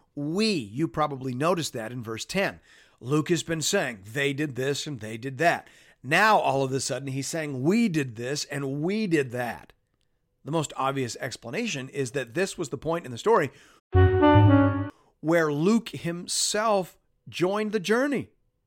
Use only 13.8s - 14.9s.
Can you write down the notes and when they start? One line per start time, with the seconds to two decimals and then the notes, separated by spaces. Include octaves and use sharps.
13.94 F#2 F#4
14.21 D4
14.34 G#2
14.48 C#4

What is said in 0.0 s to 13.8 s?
we. You probably noticed that in verse 10. Luke has been saying they did this and they did that. Now, all of a sudden, he's saying we did this and we did that. The most obvious explanation is that this was the point in the story